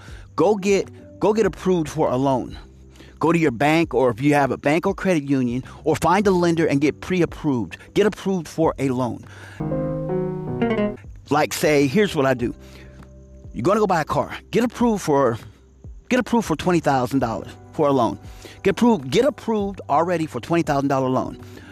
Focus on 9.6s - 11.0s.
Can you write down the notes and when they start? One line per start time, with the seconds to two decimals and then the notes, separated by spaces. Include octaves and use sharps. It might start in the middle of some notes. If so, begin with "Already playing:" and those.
Already playing: C#2 D#3
9.71 C4
10.09 F#3
10.47 B2
10.62 A#3
10.70 A3
10.78 G#3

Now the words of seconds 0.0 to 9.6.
Go get, go get approved for a loan. Go to your bank, or if you have a bank or credit union, or find a lender and get pre-approved. Get approved for a loan.